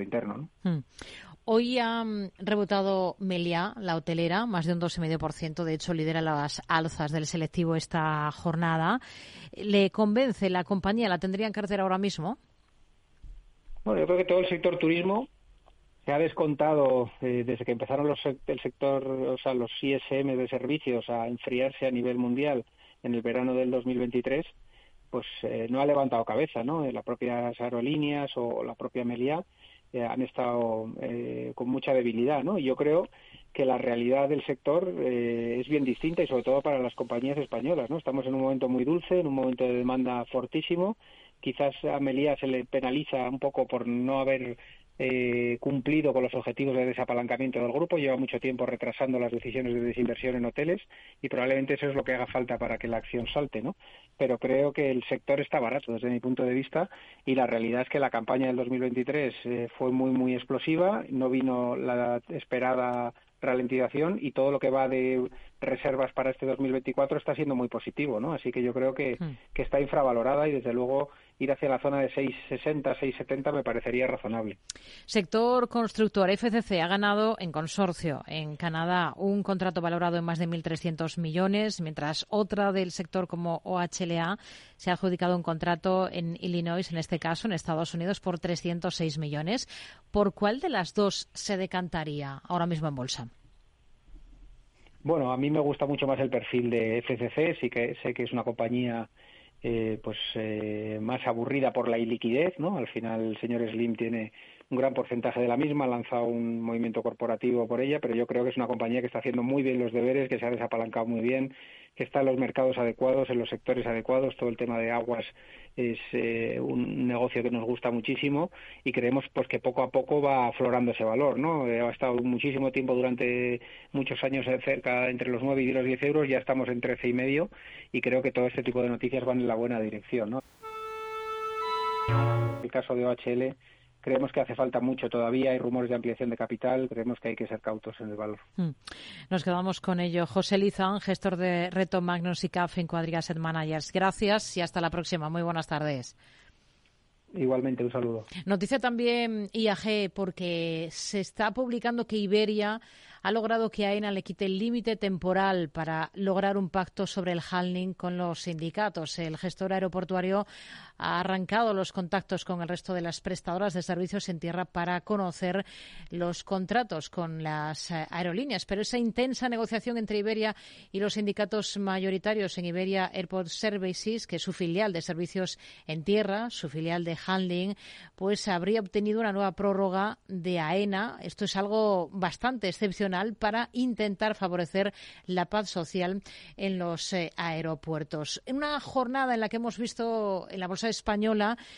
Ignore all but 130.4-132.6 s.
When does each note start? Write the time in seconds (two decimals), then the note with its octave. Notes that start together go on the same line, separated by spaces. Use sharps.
130.63 A4
131.62 B5
132.08 A#2 C#4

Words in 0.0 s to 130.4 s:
interno. Hmm. Hoy ha mm, rebotado Meliá, la hotelera, más de un 2,5%. De hecho, lidera las alzas del selectivo esta jornada. ¿Le convence la compañía? ¿La tendría en cartera ahora mismo? Bueno, yo creo que todo el sector turismo se ha descontado eh, desde que empezaron los, el sector, o sea, los ISM de servicios a enfriarse a nivel mundial en el verano del 2023, pues eh, no ha levantado cabeza, ¿no? Las propias aerolíneas o la propia Meliá eh, han estado eh, con mucha debilidad, ¿no? Y yo creo que la realidad del sector es bien distinta y sobre todo para las compañías españolas, ¿no? Estamos en un momento muy dulce, en un momento de demanda fortísimo. Quizás a Meliá se le penaliza un poco por no haber eh, cumplido con los objetivos de desapalancamiento del grupo, lleva mucho tiempo retrasando las decisiones de desinversión en hoteles y probablemente eso es lo que haga falta para que la acción salte, ¿no? Pero creo que el sector está barato desde mi punto de vista y la realidad es que la campaña del 2023 eh, fue muy, muy explosiva, no vino la esperada ralentización y todo lo que va de reservas para este 2024 está siendo muy positivo, ¿no? Así que yo creo que, hmm. que está infravalorada y desde luego ir hacia la zona de 6,60, 6,70 me parecería razonable. Sector constructor, FCC ha ganado en consorcio en Canadá un contrato valorado en más de 1.300 millones, mientras otra del sector como OHLA se ha adjudicado un contrato en Illinois, en este caso en Estados Unidos, por 306 millones. ¿Por cuál de las dos se decantaría ahora mismo en bolsa? Bueno, a mí me gusta mucho más el perfil de FCC, sí que sé que es una compañía eh, pues eh, más aburrida por la iliquidez, ¿no? Al final el señor Slim tiene un gran porcentaje de la misma, ha lanzado un movimiento corporativo por ella, pero yo creo que es una compañía que está haciendo muy bien los deberes, que se ha desapalancado muy bien, que está en los mercados adecuados, en los sectores adecuados, todo el tema de aguas es eh, un negocio que nos gusta muchísimo y creemos pues que poco a poco va aflorando ese valor, ¿no? Eh, ha estado muchísimo tiempo durante muchos años cerca entre los 9 y los 10 euros, ya estamos en 13 y medio y creo que todo este tipo de noticias van en la buena dirección, ¿no?